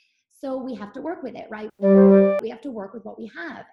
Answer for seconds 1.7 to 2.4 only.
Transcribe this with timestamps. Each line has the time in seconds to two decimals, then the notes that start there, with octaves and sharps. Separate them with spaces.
1.82 G3 D5
1.96 C5
2.09 D5